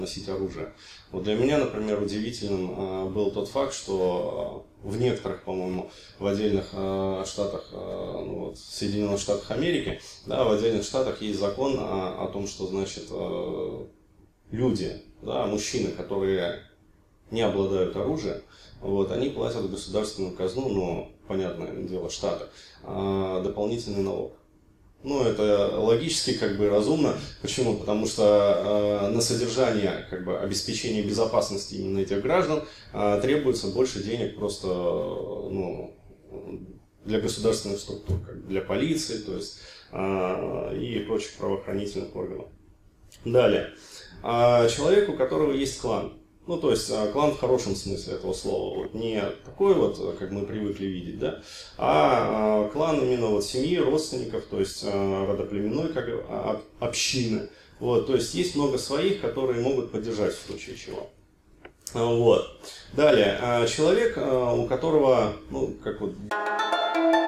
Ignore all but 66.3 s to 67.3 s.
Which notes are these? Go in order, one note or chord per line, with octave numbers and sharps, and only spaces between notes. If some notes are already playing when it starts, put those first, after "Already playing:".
G#3
G#3
A4
F5
E4
A5